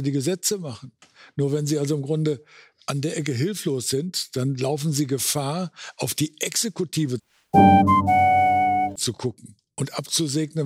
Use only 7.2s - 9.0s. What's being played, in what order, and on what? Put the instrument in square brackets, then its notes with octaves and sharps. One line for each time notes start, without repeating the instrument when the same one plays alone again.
[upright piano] F#1 G2 [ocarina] G5
[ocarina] C6
F#5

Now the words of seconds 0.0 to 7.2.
die Gesetze machen. Nur wenn sie also im Grunde an der Ecke hilflos sind, dann laufen sie Gefahr, auf die Exekutive